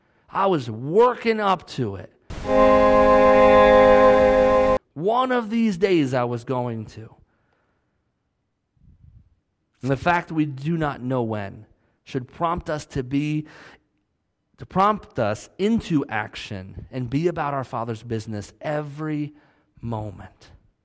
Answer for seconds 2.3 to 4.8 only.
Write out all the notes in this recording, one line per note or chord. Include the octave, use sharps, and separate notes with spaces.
G#3 C4